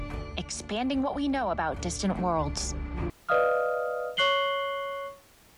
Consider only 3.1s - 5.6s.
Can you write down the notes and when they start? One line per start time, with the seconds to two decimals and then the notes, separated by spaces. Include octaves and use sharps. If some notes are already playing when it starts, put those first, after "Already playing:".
3.29 B4 D5 D#5 F5 D#6 F6
4.17 C#5 C#6 F#6 C7 F#7 G7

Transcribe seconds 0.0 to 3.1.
expanding what we know about distant worlds.